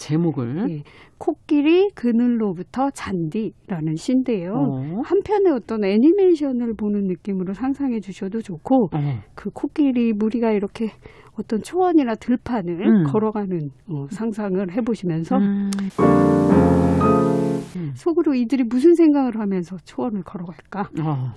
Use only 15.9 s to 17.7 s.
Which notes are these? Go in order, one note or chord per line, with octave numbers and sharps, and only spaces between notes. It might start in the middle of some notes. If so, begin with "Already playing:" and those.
F2 D3 G3 A#3 D4 C#6
F1 F2 C#3 F3
C#3 F3 A3 D#6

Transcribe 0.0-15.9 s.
제목을 예, 코끼리 그늘로부터 잔디라는 시인데요. 어. 한편의 어떤 애니메이션을 보는 느낌으로 상상해 주셔도 좋고 어. 그 코끼리 무리가 이렇게 어떤 초원이나 들판을 음. 걸어가는 어, 상상을 해보시면서 음.